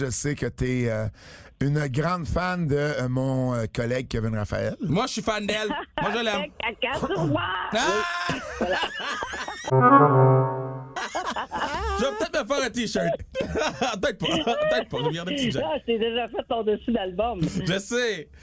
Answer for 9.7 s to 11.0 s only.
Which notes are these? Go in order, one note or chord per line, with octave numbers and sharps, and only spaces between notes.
C3
B3
C#4
D3
C3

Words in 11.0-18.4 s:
je vais peut-être me faire un t-shirt. peut-être pas. Peut-être pas. Je vais garder petit. Ah, je t'ai déjà fait ton dessus d'album. Je sais.